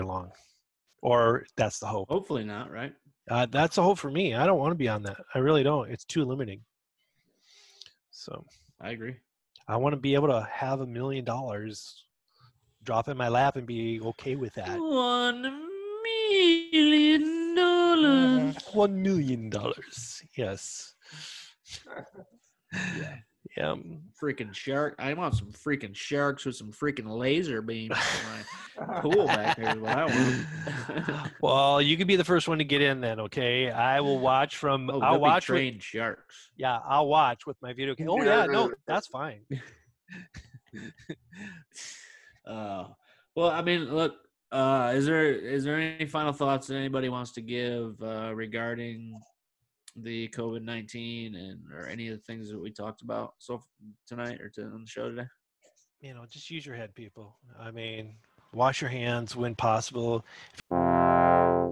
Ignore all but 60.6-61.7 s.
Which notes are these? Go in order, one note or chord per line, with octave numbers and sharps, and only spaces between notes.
F2 C3